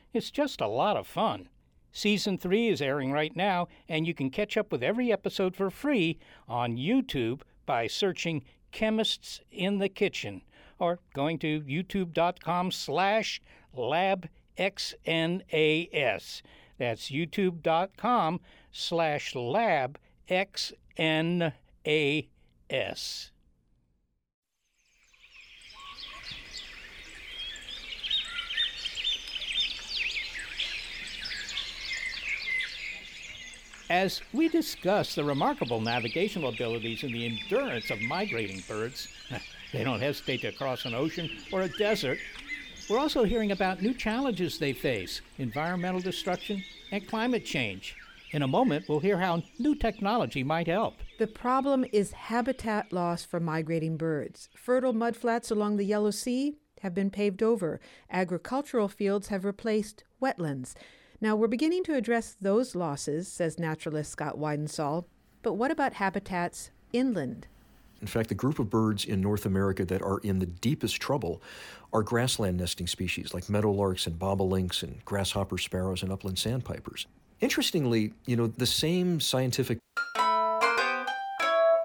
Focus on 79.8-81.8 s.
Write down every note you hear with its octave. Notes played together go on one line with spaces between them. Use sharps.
F6
A3 B5
A#3 C6 F#6
B3 G4 C5 G6
G5
E4 C#5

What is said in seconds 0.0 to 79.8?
it's just a lot of fun. Season 3 is airing right now, and you can catch up with every episode for free on YouTube by searching Chemists in the Kitchen or going to youtube.com slash labxnas. That's youtube.com slash lab X N A S. As we discuss the remarkable navigational abilities and the endurance of migrating birds, they don't hesitate to cross an ocean or a desert. We're also hearing about new challenges they face environmental destruction and climate change. In a moment, we'll hear how new technology might help. The problem is habitat loss for migrating birds. Fertile mudflats along the Yellow Sea have been paved over. Agricultural fields have replaced wetlands. Now, we're beginning to address those losses, says naturalist Scott Weidensaul. But what about habitats inland? In fact, the group of birds in North America that are in the deepest trouble are grassland nesting species like meadowlarks and bobolinks and grasshopper sparrows and upland sandpipers. Interestingly, you know, the same scientific